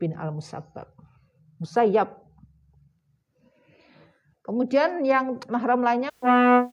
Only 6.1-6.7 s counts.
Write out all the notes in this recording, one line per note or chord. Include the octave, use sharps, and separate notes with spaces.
B3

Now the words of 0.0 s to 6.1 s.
bin Al-Musabbab. Musayyab. Kemudian yang mahram lainnya